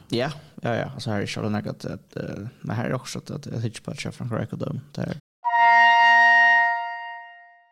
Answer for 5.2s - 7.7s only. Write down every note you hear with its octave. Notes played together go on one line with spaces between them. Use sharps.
F5 A#5